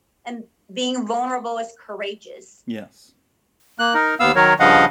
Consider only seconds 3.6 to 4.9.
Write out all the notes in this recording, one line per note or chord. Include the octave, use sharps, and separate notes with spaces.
A#3 F#6
D#4 A#4
D#2 B3 F5 E6
D#3 F#3 A#4 C#5
G2 C#3 F3 D#5 F5 F#5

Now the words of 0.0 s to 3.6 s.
and being vulnerable is courageous. Yes.